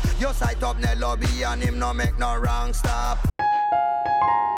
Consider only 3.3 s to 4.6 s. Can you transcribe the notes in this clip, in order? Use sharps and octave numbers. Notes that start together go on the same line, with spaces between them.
G#5
F5
G#5
C6
A#5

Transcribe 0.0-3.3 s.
You sight up the lobby and him no make no wrong stop.